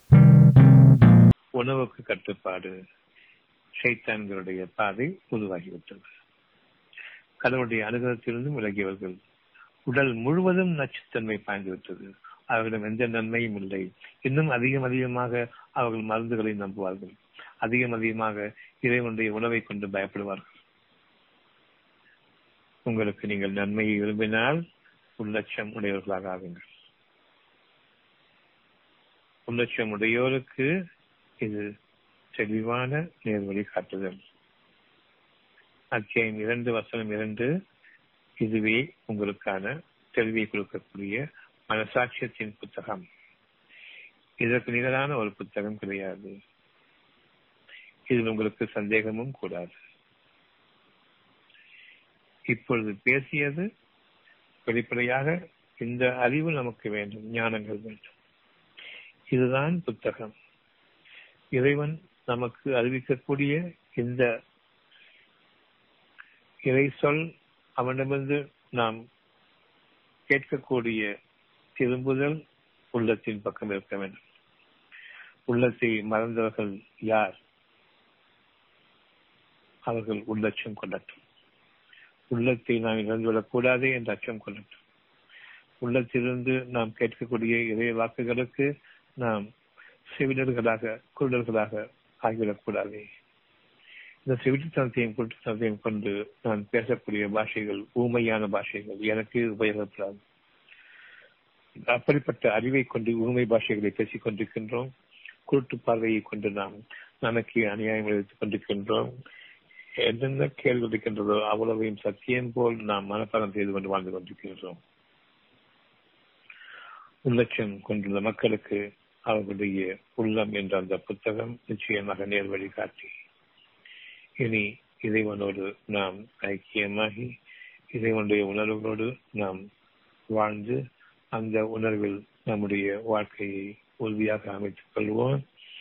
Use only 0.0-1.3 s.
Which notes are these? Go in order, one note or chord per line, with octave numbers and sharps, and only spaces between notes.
C3 D#3 G3
C3 D#3 G3
A#2 F3 G#3